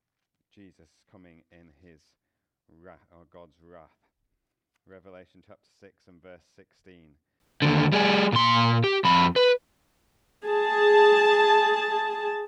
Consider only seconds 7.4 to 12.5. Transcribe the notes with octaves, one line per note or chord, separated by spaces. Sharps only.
D#2 D3
G3 G#4
A#2 C6
G4
F2 B5
B4
G#4 A5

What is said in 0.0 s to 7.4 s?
Jesus coming in his wrath, or God's wrath. Revelation chapter 6 and verse 16.